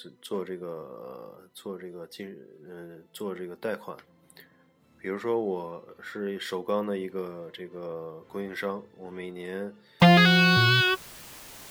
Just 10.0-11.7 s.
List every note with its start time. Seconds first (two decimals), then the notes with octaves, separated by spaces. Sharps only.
10.02 F3 F4
10.17 G#4
10.25 F#4
10.57 A#2
10.69 B2